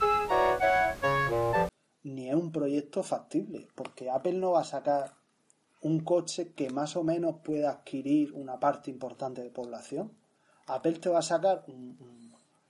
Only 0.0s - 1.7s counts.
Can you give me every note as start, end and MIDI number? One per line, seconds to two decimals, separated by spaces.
0.01 0.22 68
0.01 0.22 88
0.30 0.53 64
0.30 0.53 66
0.30 0.53 71
0.30 0.53 73
0.30 0.53 74
0.30 0.53 82
0.61 0.88 64
0.61 0.88 73
0.61 0.88 78
1.02 1.27 49
1.02 1.27 73
1.29 1.53 46
1.54 1.62 43
1.54 1.62 50
1.54 1.62 53
1.54 1.62 67
1.54 1.62 81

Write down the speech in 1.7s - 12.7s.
ni es un proyecto factible, porque Apple no va a sacar un coche que más o menos pueda adquirir una parte importante de población. Apple te va a sacar un,